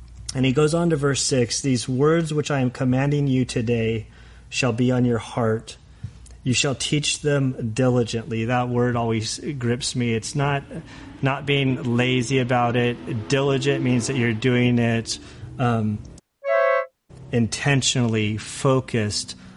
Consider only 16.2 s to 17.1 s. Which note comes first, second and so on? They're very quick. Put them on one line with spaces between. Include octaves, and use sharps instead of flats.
C#5 E5 C5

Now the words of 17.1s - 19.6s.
intentionally, focused,